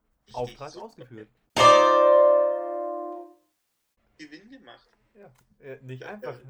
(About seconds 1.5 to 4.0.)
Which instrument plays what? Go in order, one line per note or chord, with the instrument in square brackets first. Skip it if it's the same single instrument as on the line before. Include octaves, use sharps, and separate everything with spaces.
[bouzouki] D#4 F4 C5 D5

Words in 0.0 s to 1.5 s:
Auftrag so ausgeführt.